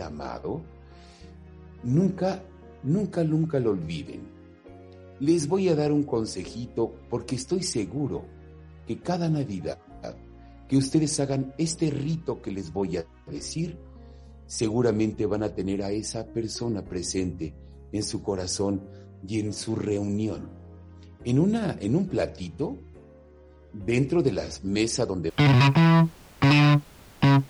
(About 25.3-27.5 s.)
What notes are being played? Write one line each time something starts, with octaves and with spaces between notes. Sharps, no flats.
D3
C#3
B2
C#3
E3
C#3
D3
C#3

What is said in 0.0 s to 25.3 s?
amado, nunca nunca, nunca lo olviden. Les voy a dar un consejito porque estoy seguro que cada Navidad que ustedes hagan este rito que les voy a decir, seguramente van a tener a esa persona presente en su corazón y en su reunión. En, una, en un platito, dentro de la mesa donde